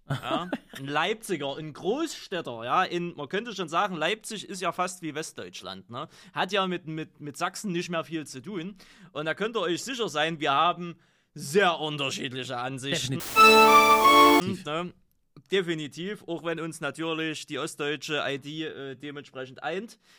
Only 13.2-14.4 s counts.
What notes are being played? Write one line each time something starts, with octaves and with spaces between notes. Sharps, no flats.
A3 D4 A4 E6
D6
D4 F4 A4 C#6